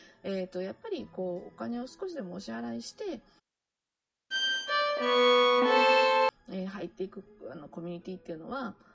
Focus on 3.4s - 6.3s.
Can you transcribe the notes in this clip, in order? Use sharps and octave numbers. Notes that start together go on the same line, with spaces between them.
G6
D5
B3 C#6
A4 C5